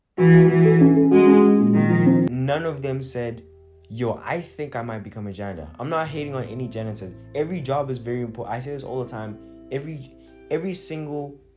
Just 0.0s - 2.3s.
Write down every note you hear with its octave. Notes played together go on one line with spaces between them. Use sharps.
E3 F#4
F#4
E3 F#4
A4
C#4
A4
G#3 F#4
C#4
G#3
A#2
A#2 D#3
F3
C4